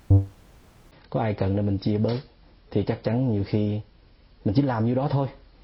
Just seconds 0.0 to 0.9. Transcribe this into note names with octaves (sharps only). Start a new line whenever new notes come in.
G2